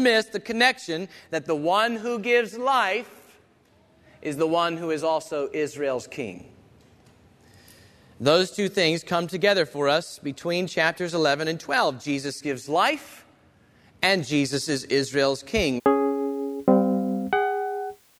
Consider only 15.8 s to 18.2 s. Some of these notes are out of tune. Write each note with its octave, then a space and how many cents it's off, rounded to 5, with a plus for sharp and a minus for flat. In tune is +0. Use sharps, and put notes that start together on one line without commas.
C#4 +0 G#4 +0
G3 +0 C4 -25 F5 +0
G#4 -30 F#5 +25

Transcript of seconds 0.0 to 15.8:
miss the connection that the one who gives life is the one who is also Israel's king. Those two things come together for us between chapters 11 and 12. Jesus gives life, and Jesus is Israel's king,